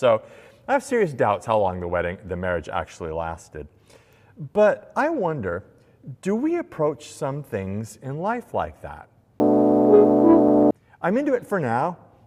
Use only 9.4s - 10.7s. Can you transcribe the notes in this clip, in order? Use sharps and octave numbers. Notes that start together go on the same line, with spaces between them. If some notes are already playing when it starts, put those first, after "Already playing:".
Already playing: B2 A3 D4
G#4
E4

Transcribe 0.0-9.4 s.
So I have serious doubts how long the wedding, the marriage actually lasted. But I wonder do we approach some things in life like that?